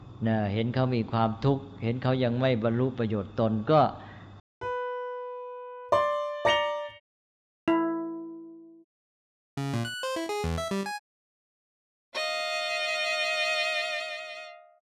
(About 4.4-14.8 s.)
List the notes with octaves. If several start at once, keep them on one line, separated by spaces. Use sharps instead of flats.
B4
D5 C6
D5 A#5 A#6 C#7 F7 G7
E4
C#3
A#2
F#6
C5
E4
G#4
E2
E5
G3
G#5
D#5 F5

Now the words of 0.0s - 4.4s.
นะเห็นเขามีความทุกข์เห็นเขายังไม่บรรลุประโยชน์ตนก็